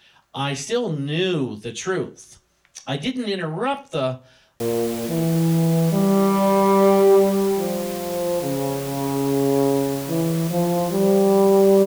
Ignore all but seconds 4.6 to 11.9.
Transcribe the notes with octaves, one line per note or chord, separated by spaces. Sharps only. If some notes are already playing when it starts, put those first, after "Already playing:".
Already playing: A#2
E3
G3
F3
C#3
E3
F3
G3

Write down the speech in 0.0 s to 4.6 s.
I still knew the truth. I didn't interrupt the